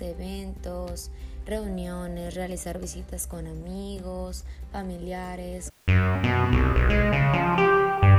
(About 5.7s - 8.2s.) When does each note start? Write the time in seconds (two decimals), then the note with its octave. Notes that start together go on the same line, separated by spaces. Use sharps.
5.88 F#2
6.24 B2
6.53 C2
6.76 B1
6.90 G#3
7.13 C#3
7.33 F3
7.58 G4
8.02 G2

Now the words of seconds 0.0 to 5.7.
eventos, reuniones, realizar visitas con amigos, familiares,